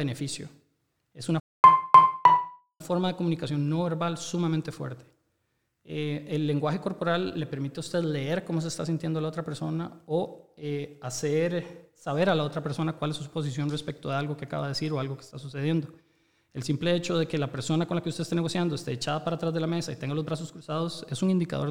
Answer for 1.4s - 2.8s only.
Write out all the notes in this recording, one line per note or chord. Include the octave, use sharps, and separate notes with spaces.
C6
C6
B5